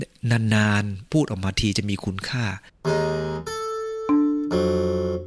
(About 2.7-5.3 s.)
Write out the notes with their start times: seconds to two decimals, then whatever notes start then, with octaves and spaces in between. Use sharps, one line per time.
2.85 D#2 G#3 D#4
3.47 A4
4.09 D4
4.51 F2 F#3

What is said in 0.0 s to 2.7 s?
นานๆพูดออกมาทีจะมีคุณค่า